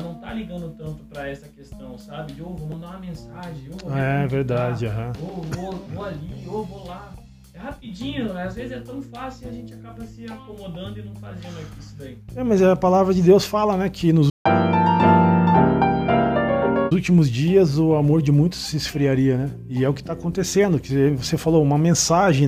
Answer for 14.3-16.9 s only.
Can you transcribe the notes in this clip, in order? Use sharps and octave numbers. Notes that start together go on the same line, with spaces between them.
G2 F3 A#3 E4 G5
A5
A#5
G2 F3 A#3 E4 A5
A5
C#2 C#3 G3 A#3 E4 G5
G5
C#2 C#3 G3 A#3 E4 F5
D5
C#5
C#3 G3 A#3 A#4
C#5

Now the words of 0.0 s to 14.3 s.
não tá ligando tanto para essa questão, sabe? De, oh, vou mandar uma mensagem, ou oh, É verdade, aham. Uhum. Ou vou, vou ali, ou vou lá. É rapidinho, às vezes é tão fácil e a gente acaba se acomodando e não fazendo isso daí. É, mas a palavra de Deus fala, né, que nos